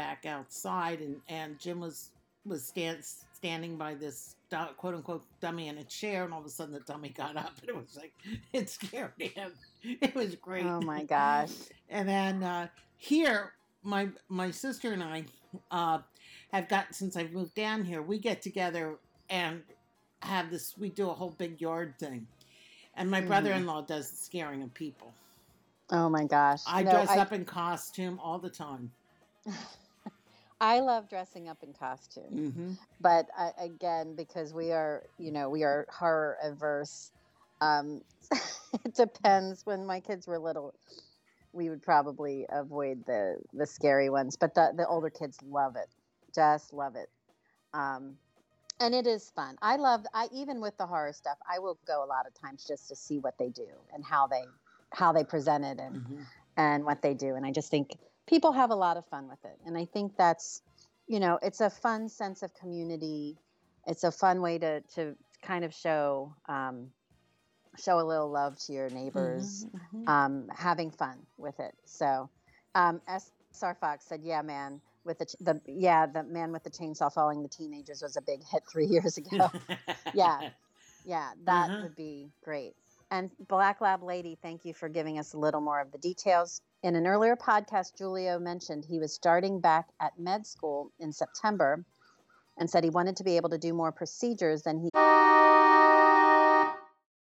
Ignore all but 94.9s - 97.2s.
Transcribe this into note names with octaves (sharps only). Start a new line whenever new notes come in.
D#4 F#4 G4 D#5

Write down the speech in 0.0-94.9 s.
back outside, and and Jim was was stand, standing by this quote unquote dummy in a chair, and all of a sudden the dummy got up, and it was like it scared him. It was great. Oh my gosh. And then uh, here, my my sister and I uh, have got since I've moved down here. We get together and have this. We do a whole big yard thing, and my Mhm. brother-in-law does the scaring of people. Oh my gosh. I No, dress I, up in costume all the time. I love dressing up in costume. hmm but uh, again because we are you know we are horror averse um it depends when my kids were little we would probably avoid the the scary ones but the the older kids love it just love it um and it is fun i love i even with the horror stuff i will go a lot of times just to see what they do and how they how they present it and hmm and what they do. And I just think people have a lot of fun with it. And I think that's, you know, it's a fun sense of community. It's a fun way to, to kind of show, um, show a little love to your neighbors, Mhm. um, having fun with it. So, um, SR Fox said, yeah, man, with the, the, yeah, the man with the chainsaw following the teenagers was a big hit three years ago. yeah. Yeah, that Uh-huh. would be great. And Black Lab Lady, thank you for giving us a little more of the details. In an earlier podcast, Giulio mentioned he was starting back at med school in September and said he wanted to be able to do more procedures than he